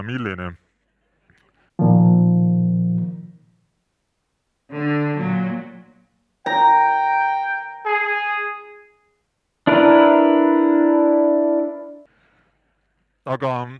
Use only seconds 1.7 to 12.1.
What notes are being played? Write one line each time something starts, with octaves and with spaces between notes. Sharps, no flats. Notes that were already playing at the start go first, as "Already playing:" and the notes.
A#2 D#3 F3
D3
A#2 F#3
G5 A#5
G#4
D4 E4 A#4 B4